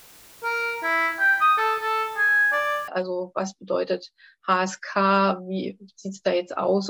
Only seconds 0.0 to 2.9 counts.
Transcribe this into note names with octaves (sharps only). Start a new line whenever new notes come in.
A#4
E4
G5
D#6
A4
A4
G#5
D5